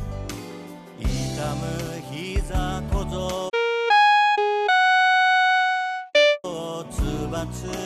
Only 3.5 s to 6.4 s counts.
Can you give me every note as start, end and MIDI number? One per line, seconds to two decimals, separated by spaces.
3.53 3.86 70
3.90 4.34 80
4.37 4.64 68
4.68 6.02 78
6.15 6.31 74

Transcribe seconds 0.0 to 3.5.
痛む膝小僧